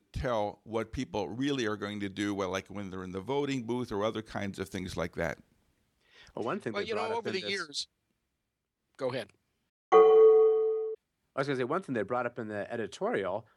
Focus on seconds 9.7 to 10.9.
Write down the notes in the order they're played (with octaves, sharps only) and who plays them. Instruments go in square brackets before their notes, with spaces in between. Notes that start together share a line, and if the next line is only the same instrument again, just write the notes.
[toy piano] A4 C#5 F#5 C#6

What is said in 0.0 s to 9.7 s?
tell what people really are going to do, well, like when they're in the voting booth or other kinds of things like that. Well, one thing. Well, you know, over the this, years. Go ahead.